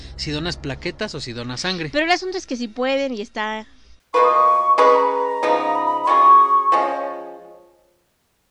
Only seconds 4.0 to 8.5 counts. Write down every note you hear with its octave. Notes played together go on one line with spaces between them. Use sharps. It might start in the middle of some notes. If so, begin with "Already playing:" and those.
B2 A#3 F4 B4 C#6
D#6
C#6
G#3 C#4 G#4 B4 C#6
B5
A#5
C#3 F3 B3 D#4
B5
B5
B5
F#3 C#4 F4 G#4 C#6
F3 G#3 C#4 G#5
C#5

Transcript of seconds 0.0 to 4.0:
si donas plaquetas o si donas sangre. Pero el asunto es que si pueden y está